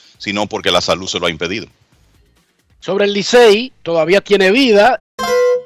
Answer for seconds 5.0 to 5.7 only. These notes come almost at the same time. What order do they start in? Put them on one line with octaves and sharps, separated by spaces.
C5 F5 B4